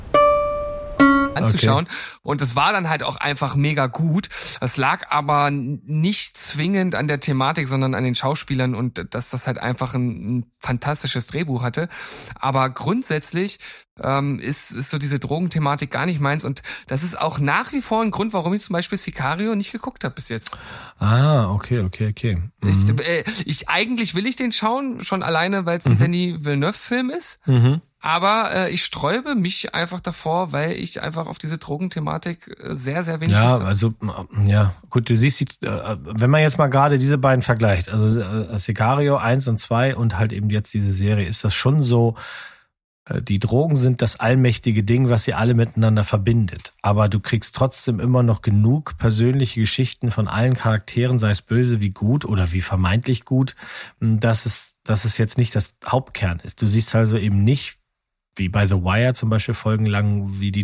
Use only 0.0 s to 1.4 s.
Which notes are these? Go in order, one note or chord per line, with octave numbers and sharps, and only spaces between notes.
D5
C#4